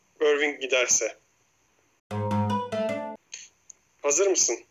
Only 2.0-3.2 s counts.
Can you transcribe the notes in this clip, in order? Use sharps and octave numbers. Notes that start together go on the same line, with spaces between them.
G#2
G#2
B4
A3
D4